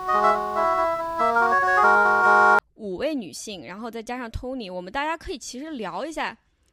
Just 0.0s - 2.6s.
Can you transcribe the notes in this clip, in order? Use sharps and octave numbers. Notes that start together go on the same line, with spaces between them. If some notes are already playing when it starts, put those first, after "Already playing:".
Already playing: F#4
D#5
G#3
E5
F#4
E4 E5
E4
E4
A#3 E5
A#4
F#4
C#5
F#4
C#5
G#4
G#3 A#4
F#4
G#3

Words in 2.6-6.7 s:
五位女性，然后再加上 Tony，我们大家可以其实聊一下。